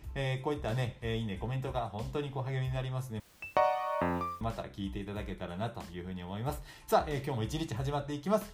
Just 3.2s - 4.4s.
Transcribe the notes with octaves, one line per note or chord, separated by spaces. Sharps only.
E7
D5 D#5 F#5 A#5 C#6
F2
D6